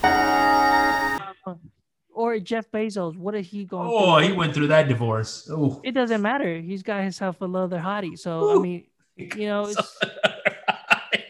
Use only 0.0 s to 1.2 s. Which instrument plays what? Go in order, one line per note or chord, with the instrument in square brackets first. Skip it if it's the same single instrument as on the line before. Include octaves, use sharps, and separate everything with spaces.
[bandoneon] C#4 D#4 G#4 [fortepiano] F#5 [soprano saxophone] A#5